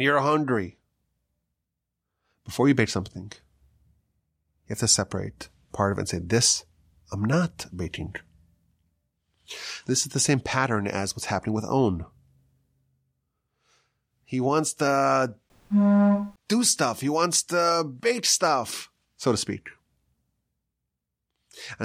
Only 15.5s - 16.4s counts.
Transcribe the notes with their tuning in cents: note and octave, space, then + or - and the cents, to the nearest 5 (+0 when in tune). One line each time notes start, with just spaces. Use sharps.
G#3 -40